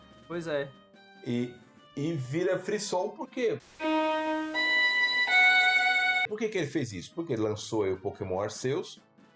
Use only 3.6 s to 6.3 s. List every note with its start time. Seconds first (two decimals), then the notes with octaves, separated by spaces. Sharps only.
3.81 D#4
4.55 B5
5.29 F#5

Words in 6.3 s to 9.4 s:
Por que, que ele fez isso? Porque ele lançou aí o Pokémon Arceus,